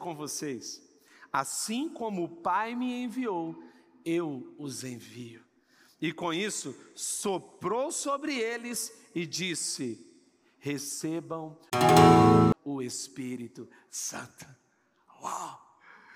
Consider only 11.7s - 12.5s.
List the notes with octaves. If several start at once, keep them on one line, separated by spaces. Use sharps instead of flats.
B2
E3
E2
A2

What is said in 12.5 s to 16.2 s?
o Espírito Santo. Uau!